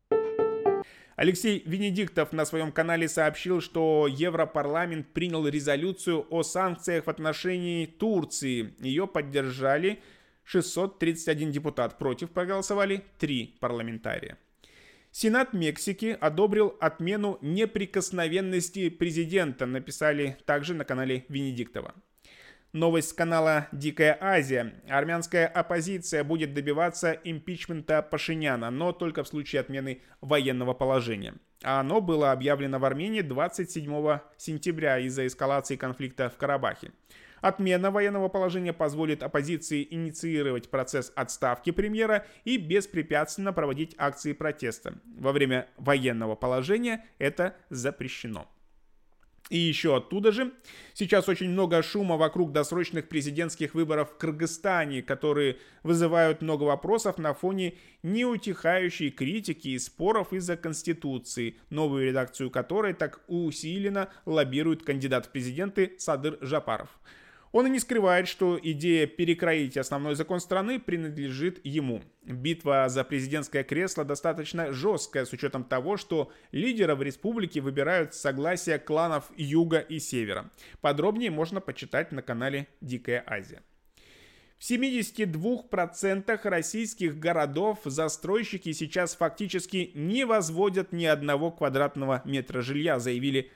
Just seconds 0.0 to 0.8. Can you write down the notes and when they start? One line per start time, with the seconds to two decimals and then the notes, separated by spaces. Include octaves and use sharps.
0.11 A4
0.39 A4
0.66 G4